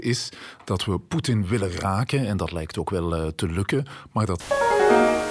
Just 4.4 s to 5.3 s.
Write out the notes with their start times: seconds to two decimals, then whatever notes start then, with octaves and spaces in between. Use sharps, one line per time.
4.51 C#5
4.61 A#4
4.70 G#4
4.80 F#4
4.89 A#3 D#4